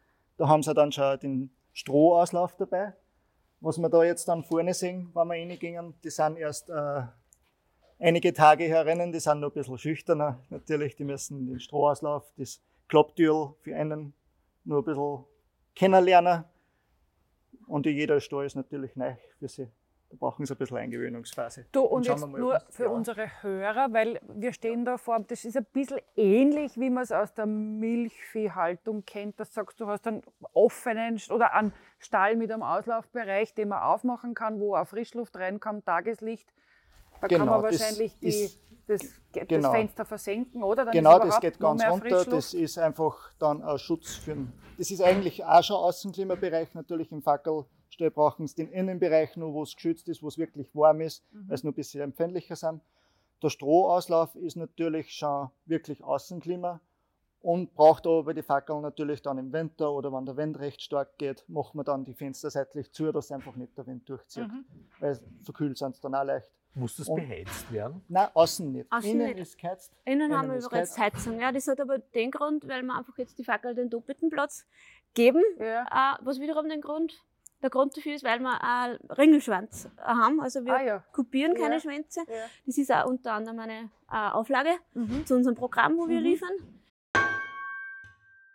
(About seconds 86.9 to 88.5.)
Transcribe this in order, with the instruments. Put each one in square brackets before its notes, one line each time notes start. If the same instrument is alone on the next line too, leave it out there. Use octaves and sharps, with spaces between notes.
[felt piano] C#6 G6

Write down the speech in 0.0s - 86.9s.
Da haben sie dann schon den Strohauslauf dabei. Was wir da jetzt dann vorne sehen, wenn wir reingingen, die sind erst äh, einige Tage herinnen, die sind noch ein bisschen schüchterner. Natürlich, die müssen den Strohauslauf, das Klapptürl für einen nur ein bisschen kennenlernen. Und jeder Stall ist natürlich neu für sie. Da brauchen sie ein bisschen Eingewöhnungsphase. Du, und schauen jetzt wir mal, nur das- für ja. unsere Hörer, weil wir stehen da vor, das ist ein bisschen ähnlich, wie man es aus der Milchviehhaltung kennt. Das sagst du, hast einen offenen oder einen Stall mit einem Auslaufbereich, den man aufmachen kann, wo auch Frischluft reinkommt, Tageslicht. Da kann Genau, man das wahrscheinlich die, ist- das, das genau. Fenster versenken, oder? Dann Genau, das geht ganz runter. Das ist einfach dann ein Schutz für den, Das ist eigentlich auch schon Außenklimabereich. Natürlich im Fackelstall brauchen sie den Innenbereich nur, wo es geschützt ist, wo es wirklich warm ist, Mhm. weil es nur ein bisschen empfindlicher sind. Der Strohauslauf ist natürlich schon wirklich Außenklima und braucht aber bei den Fackeln natürlich dann im Winter oder wenn der Wind recht stark geht, machen wir dann die Fenster seitlich zu, dass einfach nicht der Wind durchzieht. Mhm. Weil verkühlt sind sie dann auch leicht. Muss das Und- beheizt werden? Nein, außen nicht. Außen Innen nicht. ist geheizt. Innen haben Innen wir ist bereits geheizt. Heizung. Ja, das hat aber den Grund, weil wir einfach jetzt die Fackel den doppelten Platz geben. Ja. Äh, was wiederum den Grund, der Grund dafür ist, weil wir einen Ringelschwanz haben. Also wir Ah ja. kopieren keine Ja. Schwänze. Ja. Das ist auch unter anderem eine äh, Auflage Mhm. zu unserem Programm, wo wir Mhm. liefern.